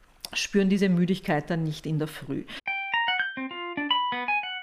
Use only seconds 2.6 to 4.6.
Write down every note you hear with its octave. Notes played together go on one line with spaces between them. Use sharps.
G5
A#5
F#5
G6
C4
F4
D4
B5
B3
G#5
F#5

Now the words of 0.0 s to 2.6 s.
spüren diese Müdigkeit dann nicht in der Früh.